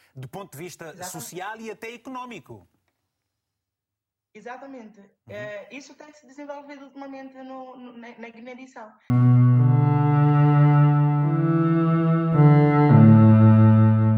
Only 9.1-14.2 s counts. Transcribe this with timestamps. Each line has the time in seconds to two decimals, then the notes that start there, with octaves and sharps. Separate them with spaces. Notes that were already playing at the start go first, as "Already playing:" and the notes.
Already playing: B2
9.57 D3
11.23 E3
12.35 D3
12.91 A2